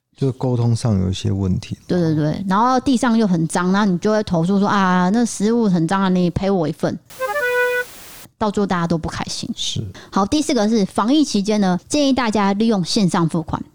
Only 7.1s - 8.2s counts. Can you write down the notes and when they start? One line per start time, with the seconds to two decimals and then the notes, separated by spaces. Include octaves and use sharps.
7.20 C5
7.27 G#4
7.34 D5
7.41 B4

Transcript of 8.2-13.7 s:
到最后大家都不开心。是。好，第四个是防疫期间呢，建议大家利用线上付款。